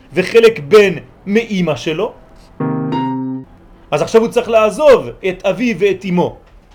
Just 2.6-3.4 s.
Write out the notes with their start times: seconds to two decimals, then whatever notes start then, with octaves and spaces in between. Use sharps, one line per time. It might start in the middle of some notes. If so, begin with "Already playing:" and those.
Already playing: C3 D#3 A#3
2.92 C3 A#5